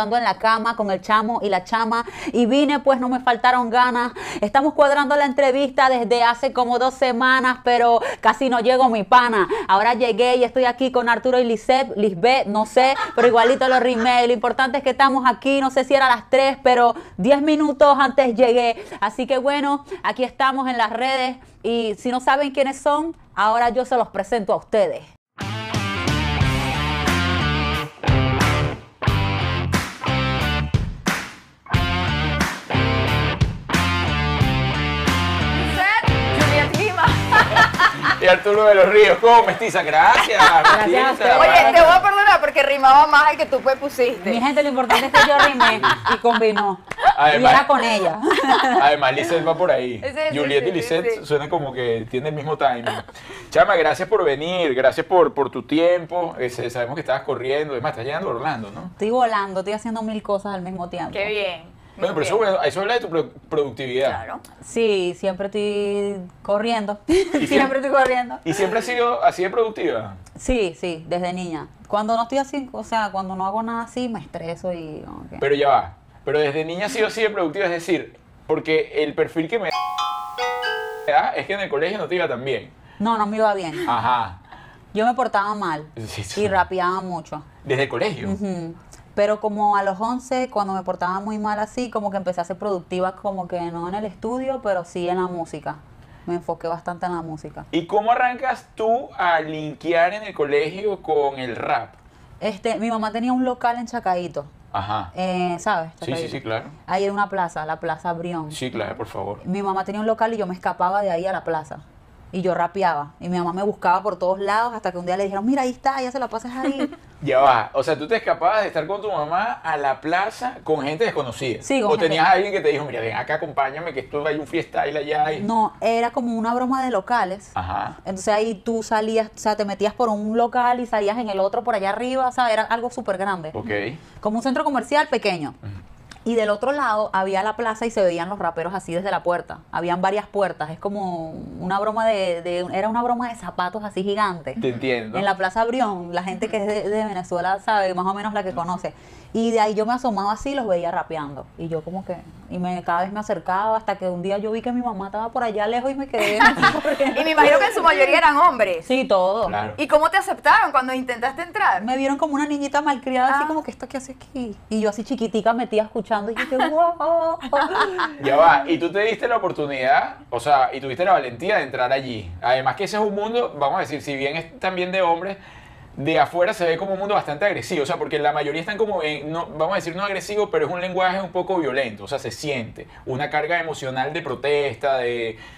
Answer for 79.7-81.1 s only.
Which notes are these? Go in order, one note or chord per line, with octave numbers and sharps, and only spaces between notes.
F#5 G#5 C6 C#6
G#5 C6 D6 E6
B4 F#5 G#5 A#5 D#6 B6
A4 A5 G6 G#6 F#7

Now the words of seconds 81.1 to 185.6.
da es que en el colegio no te iba tan bien. No, no me iba bien. Ajá. Yo me portaba mal Sí, sí. y rapeaba mucho. Desde el colegio. Ujú. Pero como a los 11, cuando me portaba muy mal así, como que empecé a ser productiva, como que no en el estudio, pero sí en la música. Me enfoqué bastante en la música. ¿Y cómo arrancas tú a linkear en el colegio con el rap? Este, mi mamá tenía un local en Chacaíto, Ajá. eh, ¿sabes? Sí, sí, sí, claro. Ahí en una plaza, la Plaza Brión. Sí, claro, por favor. Mi mamá tenía un local y yo me escapaba de ahí a la plaza. Y yo rapeaba. Y mi mamá me buscaba por todos lados hasta que un día le dijeron, mira, ahí está, ya se la pasas ahí. Ya va. O sea, tú te escapabas de estar con tu mamá a la plaza con gente desconocida. Sí, con O gente- tenías a alguien que te dijo, mira, ven acá, acompáñame, que esto hay un freestyle allá. Y... no, era como una broma de locales. Ajá. Entonces ahí tú salías, o sea, te metías por un local y salías en el otro por allá arriba, ¿sabes? Era algo súper grande. Ok. Como un centro comercial pequeño. Y del otro lado había la plaza y se veían los raperos así desde la puerta. Habían varias puertas. Es como una broma de, de- era una broma de zapatos así gigantes. Te entiendo. En la Plaza Brión, la gente que es de, de Venezuela sabe más o menos la que conoce. Y de ahí yo me asomaba así y los veía rapeando. Y yo como que, y me, cada vez me acercaba hasta que un día yo vi que mi mamá estaba por allá lejos y me quedé. Y me imagino que en su mayoría eran hombres. sí, todo. Claro. ¿Y cómo te aceptaron cuando intentaste entrar? Me vieron como una niñita malcriada, Ah. así como que esto que hace aquí. Y yo así chiquitica metía escuchando y dije, wow. Ya va. Y tú te diste la oportunidad, o sea, y tuviste la valentía de entrar allí. Además que ese es un mundo, vamos a decir, si bien es también de hombres, de afuera se ve como un mundo bastante agresivo, o sea, porque la mayoría están como, en, no, vamos a decir, no agresivo, pero es un lenguaje un poco violento, o sea, se siente una carga emocional de protesta, de,